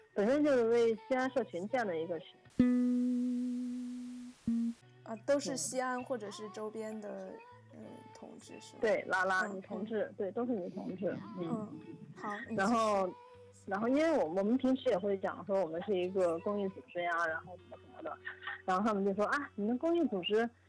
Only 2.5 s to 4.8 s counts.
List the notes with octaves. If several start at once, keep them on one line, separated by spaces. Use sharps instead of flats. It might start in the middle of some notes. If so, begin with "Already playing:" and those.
B3
A#3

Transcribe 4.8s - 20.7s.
啊，都是西安或者是周边的，嗯，同志是吗？对，拉拉女同志，对，都是女同志。嗯，好。然后，然后，因为我我们平时也会讲说我们是一个公益组织呀，然后什么什么的，然后他们就说啊，你们公益组织